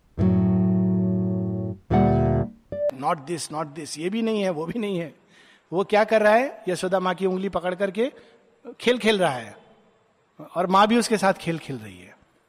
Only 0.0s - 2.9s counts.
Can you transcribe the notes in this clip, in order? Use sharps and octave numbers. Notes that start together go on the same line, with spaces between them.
F#2 A2 D#3 F#3
D2 A#2 G3 A3 E5 F#5
D5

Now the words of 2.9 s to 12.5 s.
not this not this ये भी नहीं है, वो भी नहीं है। वो क्या कर रहा है? यशोदा माँ की उंगली पकड़ करके खेल खेल रहा है। और माँ भी उसके साथ खेल खेल रही है।